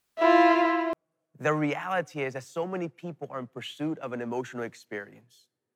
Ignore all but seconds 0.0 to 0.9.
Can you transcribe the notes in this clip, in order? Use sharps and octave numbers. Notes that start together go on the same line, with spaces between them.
E4 F4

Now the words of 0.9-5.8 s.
the reality is that so many people are in pursuit of an emotional experience.